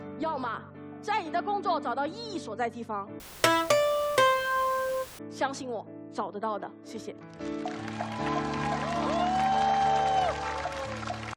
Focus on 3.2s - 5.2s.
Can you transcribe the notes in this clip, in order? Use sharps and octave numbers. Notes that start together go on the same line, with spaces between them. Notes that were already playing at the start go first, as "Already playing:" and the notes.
E4
D5
C5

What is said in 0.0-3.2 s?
要么在你的工作找到意义所在地方。